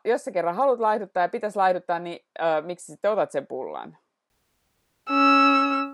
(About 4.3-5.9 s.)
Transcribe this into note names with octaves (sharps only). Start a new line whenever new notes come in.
C#4 E6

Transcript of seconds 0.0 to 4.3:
jos sä kerran haluat laihduttaa ja pitäisi laihduttaa, niin äh, miksi sitten otat sen pullan?